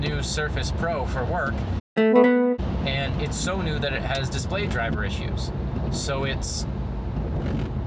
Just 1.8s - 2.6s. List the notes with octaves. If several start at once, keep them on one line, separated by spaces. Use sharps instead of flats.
A3
A3 B3
B3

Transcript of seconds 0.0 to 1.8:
new Surface Pro for work,